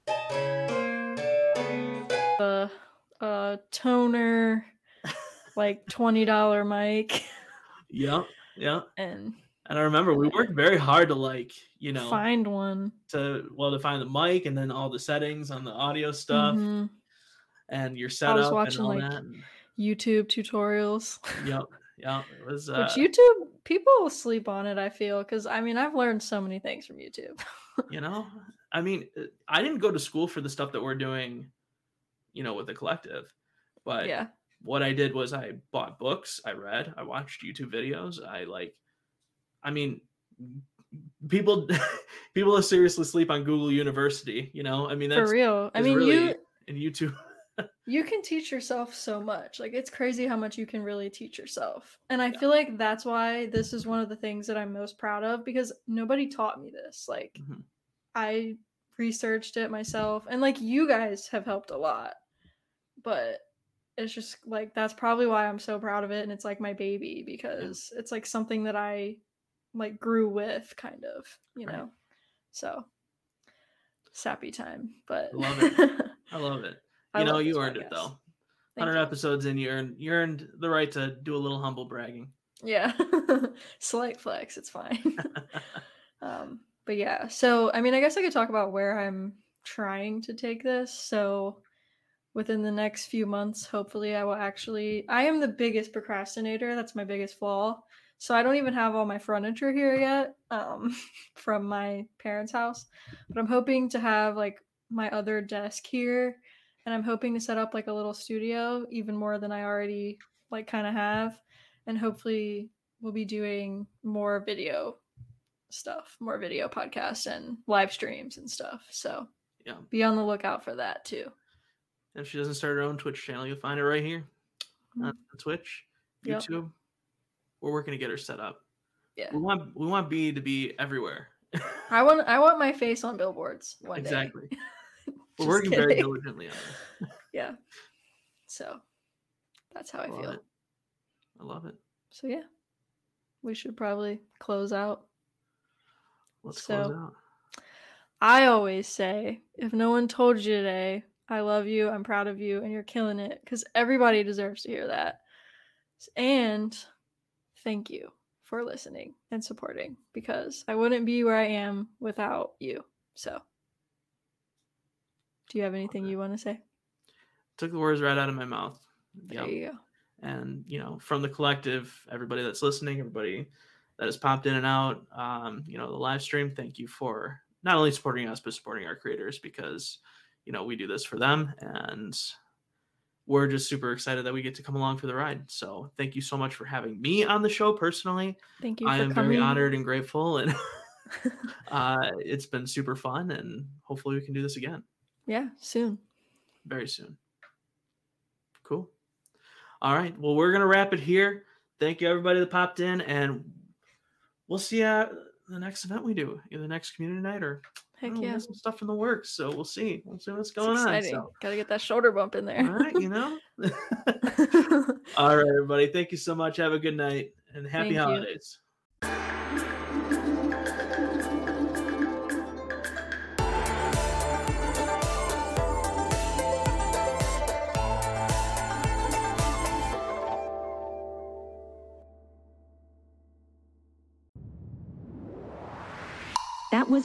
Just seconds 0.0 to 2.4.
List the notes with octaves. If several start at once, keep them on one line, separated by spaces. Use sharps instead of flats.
D#5 G#5 A5
C#3 C#4 E4
A#3 C5
D3 A4
C#3 A3 B3
B4 F5 G5 G#5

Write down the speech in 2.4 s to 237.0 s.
a a Tonor, like twenty dollar mic, yeah, yeah. and And I remember we worked very hard to like you know find one. to well to find the mic and then all the settings on the audio stuff Mhm. and your setup and watching, all like. And, YouTube tutorials. yep, yep. It was uh, Which YouTube people sleep on it. I feel because I mean I've learned so many things from YouTube. you know i mean i didn't go to school for the stuff that we're doing you know with the collective but yeah, what i did was i bought books i read i watched youtube videos i like i mean people people are seriously sleep on google university you know i mean that's for real. I mean really you in youtube you can teach yourself so much. Like it's crazy how much you can really teach yourself. And I feel like that's why this is one of the things that I'm most proud of because nobody taught me this. Like Mhm. I researched it myself and like you guys have helped a lot. But it's just like that's probably why I'm so proud of it and it's like my baby because it's like something that I like grew with kind of, you Right. know. So sappy time, but Love it. i love it I you know you earned it though Thank 100 you. episodes in you earned you earned the right to do a little humble bragging Yeah. Slight flex, it's fine. um, but yeah, so I mean, I guess I could talk about where I'm trying to take this. So within the next few months, hopefully, I will actually. I am the biggest procrastinator. That's my biggest flaw. So I don't even have all my furniture here yet um, from my parents' house, but I'm hoping to have like my other desk here, and I'm hoping to set up like a little studio, even more than I already like kind of have, and hopefully we'll be doing more video stuff, more video podcasts and live streams and stuff. So Yeah. be on the lookout for that too. And if she doesn't start her own twitch channel you'll find it right here on twitch Yep. Youtube we're working to get her set up Yeah. we want we want b to be everywhere I want I want my face on billboards one day. exactly we're Just working very diligently on it Yeah. So that's how I love feel. it i love it So yeah. We should probably close out. let's So- close out I always say, if no one told you today, I love you, I'm proud of you, and you're killing it, because everybody deserves to hear that. And thank you for listening and supporting, because I wouldn't be where I am without you. So, do you have anything you want to say? took the words right out of my mouth There Yep. you go. and you know from the collective everybody that's listening everybody that has popped in and out um, you know the live stream thank you for not only supporting us but supporting our creators because you know we do this for them and we're just super excited that we get to come along for the ride so thank you so much for having me on the show personally Thank you i am coming. very honored and grateful and uh, it's been super fun and hopefully we can do this again Yeah, soon. very soon. Cool. All right. Well, we're gonna wrap it here. Thank you everybody that popped in, and we'll see you at the next event we do, either the next community night or Heck oh, we yeah. some stuff in the works. So we'll see. We'll see what's going on. So, Gotta get that shoulder bump in there. all right, you know. all right, everybody. Thank you so much. Have a good night and happy Thank holidays. That was